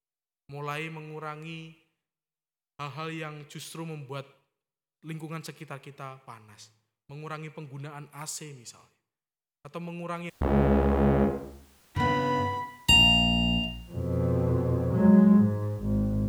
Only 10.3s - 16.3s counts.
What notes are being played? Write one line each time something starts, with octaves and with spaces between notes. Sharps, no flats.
C#2
G2 C#3 B3 B5
A#1 A#5
F2 B2
F#3 G#3
G#2
G#1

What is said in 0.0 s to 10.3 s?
Mulai mengurangi hal-hal yang justru membuat lingkungan sekitar kita panas. Mengurangi penggunaan AC misalnya. Atau mengurangi